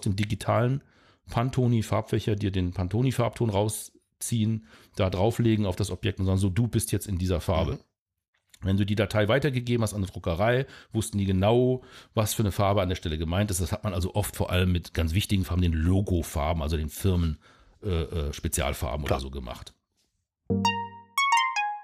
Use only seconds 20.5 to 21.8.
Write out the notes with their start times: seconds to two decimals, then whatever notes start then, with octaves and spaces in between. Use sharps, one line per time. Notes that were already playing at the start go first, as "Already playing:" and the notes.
Already playing: G2 G3 A#3
20.65 A#5
21.18 C#6
21.32 A#5
21.37 C6
21.56 G#5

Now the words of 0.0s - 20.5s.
dem digitalen Pantone Farbfächer dir den Pantone Farbton raus ziehen, da drauflegen auf das Objekt und sagen, so, du bist jetzt in dieser Farbe. Mhm. Wenn du die Datei weitergegeben hast an eine Druckerei, wussten die genau, was für eine Farbe an der Stelle gemeint ist. Das hat man also oft vor allem mit ganz wichtigen Farben, den Logofarben, also den Firmen äh, äh, Spezialfarben Klar. oder so gemacht.